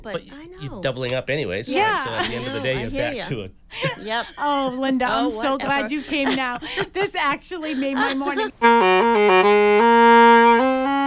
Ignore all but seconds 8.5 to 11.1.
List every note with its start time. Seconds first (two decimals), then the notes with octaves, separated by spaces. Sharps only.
8.63 A#3
8.81 F#3
9.01 A#3
9.15 G#3
9.29 F#3
9.43 G#3
9.80 A#3
10.59 C4
10.85 C#4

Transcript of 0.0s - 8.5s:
but I know. You're doubling up anyways. so- Yeah. So at the end of the I day, know, I you're hear back ya. to it. Yep. Oh, Linda, I'm Oh, so glad you came now. This actually made my morning.